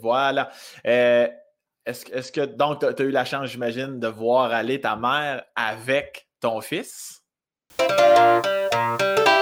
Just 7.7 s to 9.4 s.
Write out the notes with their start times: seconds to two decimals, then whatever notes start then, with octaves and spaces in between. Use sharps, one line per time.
7.79 C4 E4
7.89 G3
7.98 D4 F4
8.16 A#2
8.44 G3
8.72 A#2
8.99 G3
9.17 A4
9.26 E4 G4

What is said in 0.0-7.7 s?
Voilà. Euh, est-ce, est-ce que, donc, tu as eu la chance, j'imagine, de voir aller ta mère avec ton fils?